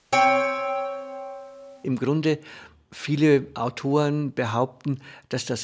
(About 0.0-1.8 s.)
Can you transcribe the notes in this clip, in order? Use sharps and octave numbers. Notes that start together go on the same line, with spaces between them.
C4 C#5 G5